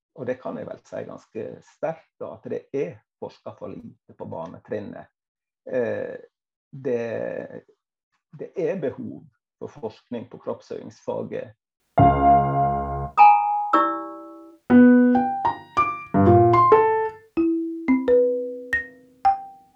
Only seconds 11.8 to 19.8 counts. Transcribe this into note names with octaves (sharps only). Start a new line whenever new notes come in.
C#2 F5
G#5 A#5 B5 D#6
E4 G4 D5 C#6 E6
B3
G5
A#5
D6
G2
A#2
C6
A4
E4
C4
B4
A#6
G5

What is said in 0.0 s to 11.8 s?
og det kan jeg vel si ganske sterkt, da, at det er forska for lite på barnetrinnet. Det, det er behov for forskning på kroppsøvingsfaget